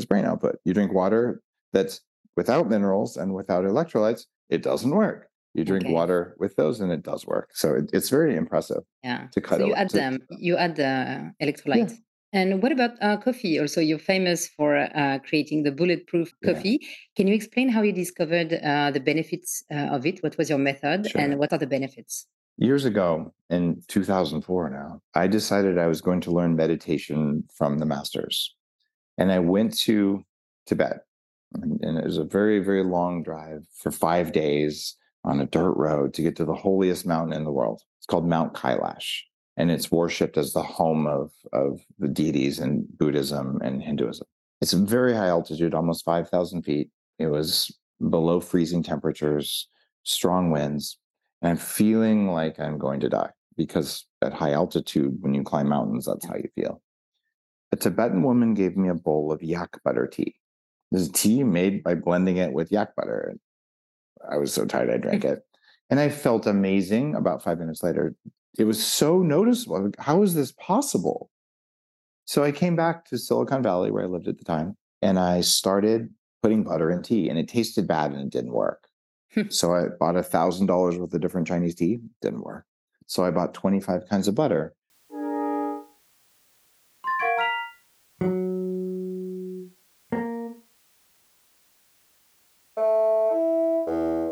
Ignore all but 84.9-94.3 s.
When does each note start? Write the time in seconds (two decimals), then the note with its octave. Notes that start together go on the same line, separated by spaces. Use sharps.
85.12 D4 G#4 A#4
87.04 C6 A6
87.19 A#4 F5 F#5 C#6 G#6 D7
87.37 A#5 F6 B6 F7
88.21 F#3
90.12 A#3
92.77 A3
93.31 E4
93.87 E2